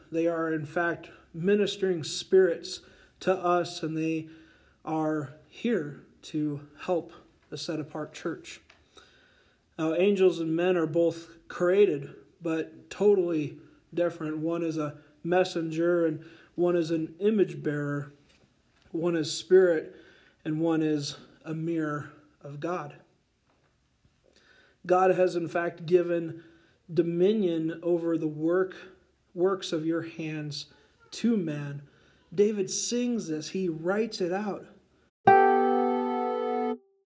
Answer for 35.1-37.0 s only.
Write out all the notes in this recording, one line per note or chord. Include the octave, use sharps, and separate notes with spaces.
B3 G4 A4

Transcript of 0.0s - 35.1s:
They are, in fact, ministering spirits to us, and they are here to help the set apart church. Now, angels and men are both created, but totally different. One is a messenger, and one is an image bearer. One is spirit, and one is a mirror of God. God has, in fact, given dominion over the work works of your hands to man. David sings this, he writes it out.